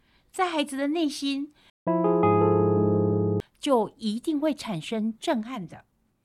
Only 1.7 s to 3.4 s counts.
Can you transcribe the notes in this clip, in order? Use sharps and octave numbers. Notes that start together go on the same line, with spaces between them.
F3 E4
F3 G#4
G#2 G#4
F3 A4
G#2
G#2
F3
F3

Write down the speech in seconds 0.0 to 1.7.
在孩子的内心